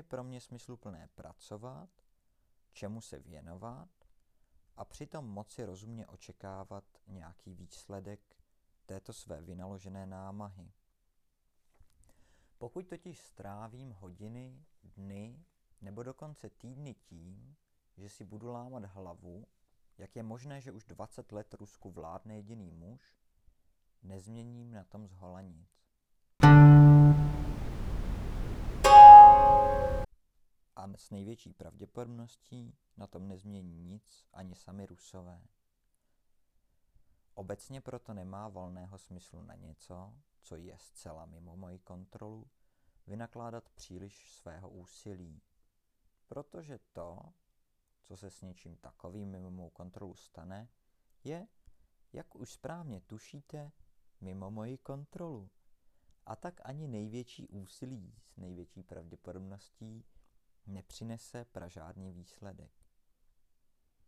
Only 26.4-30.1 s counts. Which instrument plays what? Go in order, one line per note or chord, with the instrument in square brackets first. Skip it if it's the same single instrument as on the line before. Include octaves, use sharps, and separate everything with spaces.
[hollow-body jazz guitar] D3
[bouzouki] C#4 G#4 C5 C#5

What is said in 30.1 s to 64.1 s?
A s největší pravděpodobností na tom nezmění nic ani sami Rusové. Obecně proto nemá volného smyslu na něco, co je zcela mimo moji kontrolu, vynakládat příliš svého úsilí. Protože to, co se s něčím takovým mimo mou kontrolu stane, je, jak už správně tušíte, mimo moji kontrolu. A tak ani největší úsilí s největší pravděpodobností nepřinese pražádný výsledek.